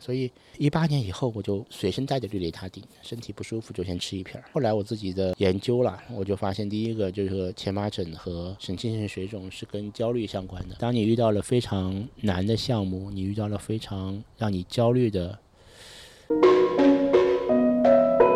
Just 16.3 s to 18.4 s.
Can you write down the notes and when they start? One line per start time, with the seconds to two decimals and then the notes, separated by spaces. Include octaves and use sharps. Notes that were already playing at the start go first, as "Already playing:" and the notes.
Already playing: D#4 A#4
16.43 F#4 B4
16.78 C#4 C#5
17.13 F#4 B4
17.49 B3 D#5
17.84 C#5 E5
18.20 F#4 B4